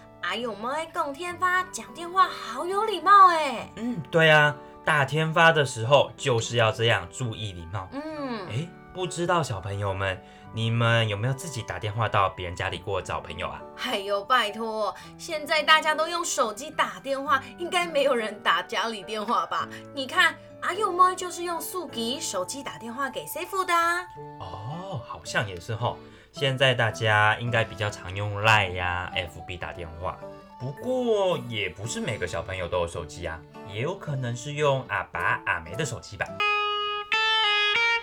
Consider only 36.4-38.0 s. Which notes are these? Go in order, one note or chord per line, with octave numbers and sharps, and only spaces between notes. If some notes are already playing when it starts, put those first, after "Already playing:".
Already playing: G#4
A4
G#4
A#4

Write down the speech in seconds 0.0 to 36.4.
阿勇妹共天发讲电话好有礼貌哎。嗯，对啊，大天发的时候就是要这样，注意礼貌。嗯，哎，不知道小朋友们，你们有没有自己打电话到别人家里过找朋友啊？哎呦，拜托，现在大家都用手机打电话，应该没有人打家里电话吧？你看，阿勇妹就是用速记手机打电话给师傅的啊。哦，好像也是吼。现在大家应该比较常用 Line 呀、FB 打电话，不过也不是每个小朋友都有手机啊，也有可能是用阿爸阿梅的手机吧。